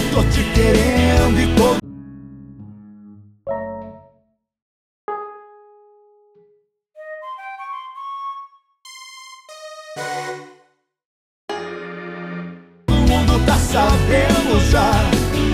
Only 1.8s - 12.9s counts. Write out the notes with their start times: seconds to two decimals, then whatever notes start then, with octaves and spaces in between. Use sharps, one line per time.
1.82 C2 G#2 C#3
2.59 G#2
3.47 F#1 A3 C#5 E5 A#5
5.08 G#4
6.96 D#5
7.22 C6
7.38 G5
7.59 C#6
7.72 C6
7.95 C#6
8.85 C6
9.49 D#5
9.96 D3 F#4 B4 F#5 C6 A#6
11.49 F2 D#4 F4 G#4 D5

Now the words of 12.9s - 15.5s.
mundo tá sabendo já.